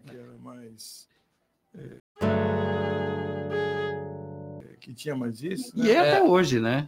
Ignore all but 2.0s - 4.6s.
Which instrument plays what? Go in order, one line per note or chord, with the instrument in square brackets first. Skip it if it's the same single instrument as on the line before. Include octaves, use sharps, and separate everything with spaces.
[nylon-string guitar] G2 D3 F#3 A3 [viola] G#4
[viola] G#4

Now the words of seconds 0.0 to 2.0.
Que era mais. é,